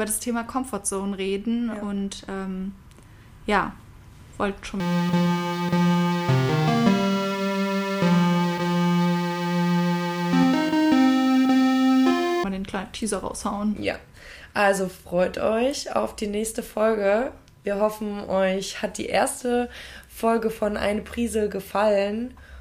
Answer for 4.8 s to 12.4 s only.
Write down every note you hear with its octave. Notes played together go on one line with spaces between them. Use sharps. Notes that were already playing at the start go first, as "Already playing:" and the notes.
Already playing: F3
F3
F3
C3
D#3
A#3
G3
F3
F3
C4
D#4
D#4
C4
C4
F4